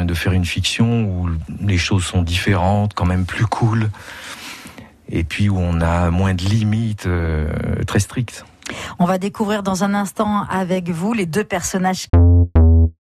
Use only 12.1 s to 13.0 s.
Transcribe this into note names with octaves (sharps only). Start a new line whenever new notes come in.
F2
E2